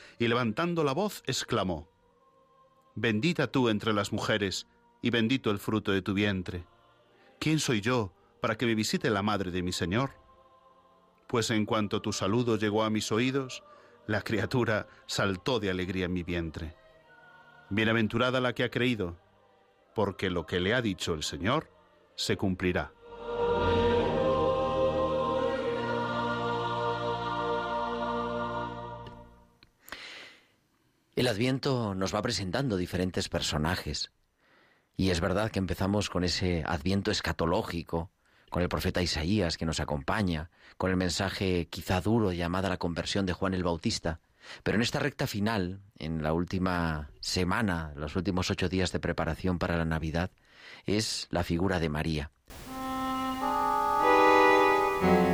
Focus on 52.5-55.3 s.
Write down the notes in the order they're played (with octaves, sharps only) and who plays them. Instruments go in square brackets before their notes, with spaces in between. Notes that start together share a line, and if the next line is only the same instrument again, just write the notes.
[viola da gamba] C4
[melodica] D4 G#4
[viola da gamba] D#4 G4 B4
F2 F#3